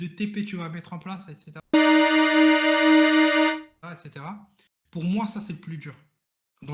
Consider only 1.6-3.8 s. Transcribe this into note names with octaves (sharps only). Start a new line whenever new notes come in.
D#4 D5 A#5 F#6 C7